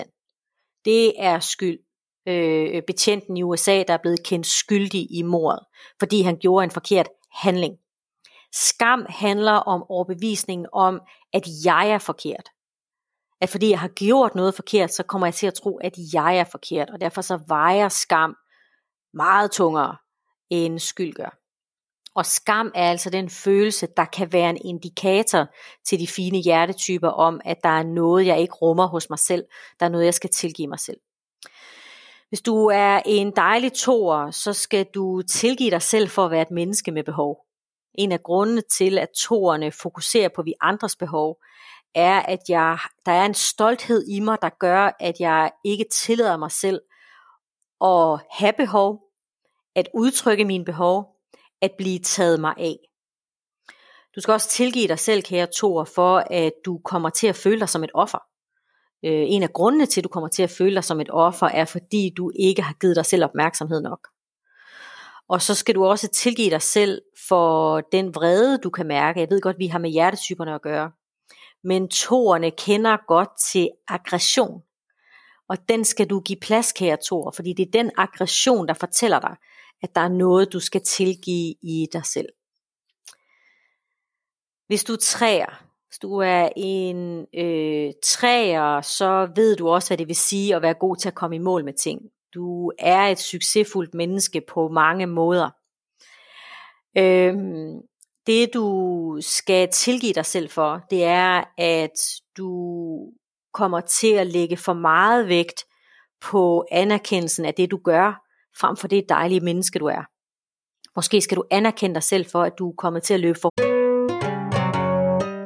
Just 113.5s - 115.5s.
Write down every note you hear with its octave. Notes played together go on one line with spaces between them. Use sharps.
B3 C#5
F4
C#3 G3
C3 F#3 C4
F#2 C#3 F#3
G3 D#5